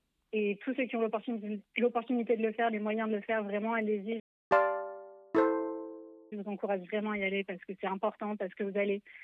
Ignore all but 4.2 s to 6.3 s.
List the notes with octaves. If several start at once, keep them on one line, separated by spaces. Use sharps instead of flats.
G4 D5 F5 A5 C6
E4 A4 C5